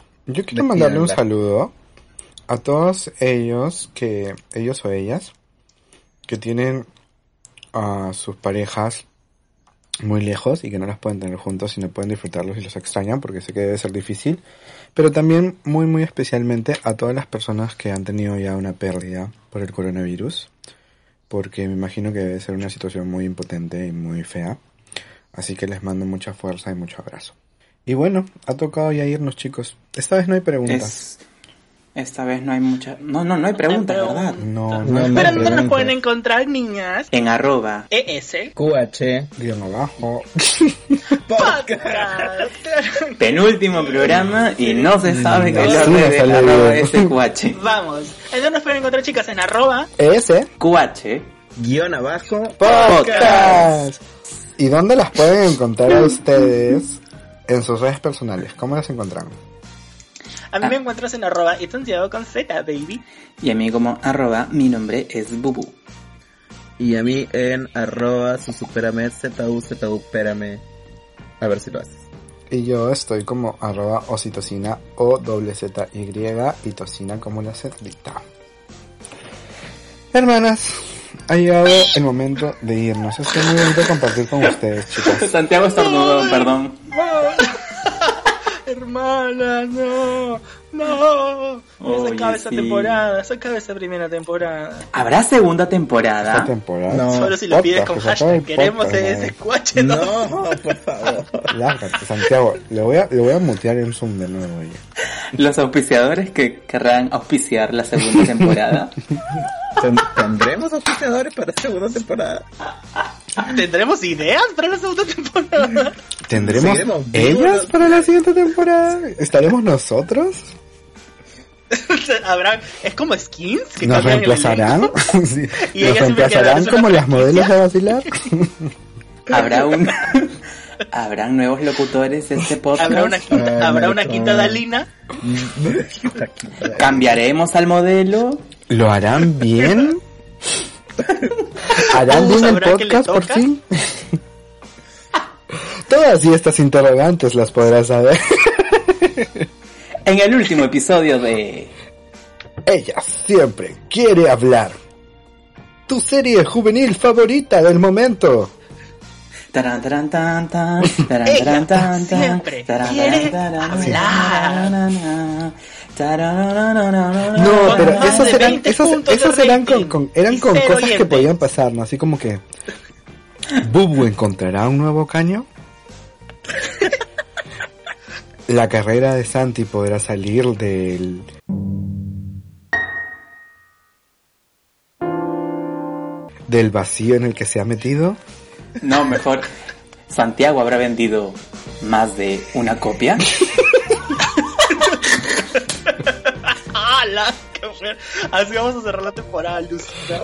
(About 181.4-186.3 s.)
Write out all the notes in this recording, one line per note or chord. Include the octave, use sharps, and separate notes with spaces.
F1 G2 D#3 G3
A#6
E3 C4 D4 F4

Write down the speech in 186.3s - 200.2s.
del vacío en el que se ha metido. No, mejor. Santiago habrá vendido más de una copia. Así vamos a cerrar la temporada, Lucita.